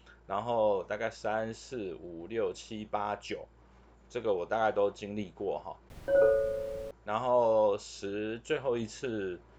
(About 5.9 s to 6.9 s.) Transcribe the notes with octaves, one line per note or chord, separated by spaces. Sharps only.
C#5
C5
A4